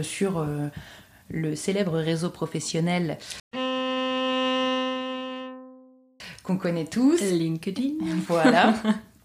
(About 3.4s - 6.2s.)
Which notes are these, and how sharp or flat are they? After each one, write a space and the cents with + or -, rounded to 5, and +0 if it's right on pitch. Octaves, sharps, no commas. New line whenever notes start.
C4 -25